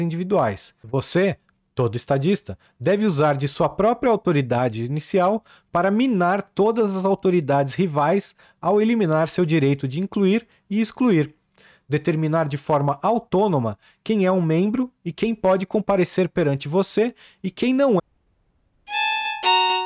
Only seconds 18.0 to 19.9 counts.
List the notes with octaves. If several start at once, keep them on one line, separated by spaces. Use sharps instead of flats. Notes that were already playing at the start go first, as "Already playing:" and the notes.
G#5 A5
F#4 A#5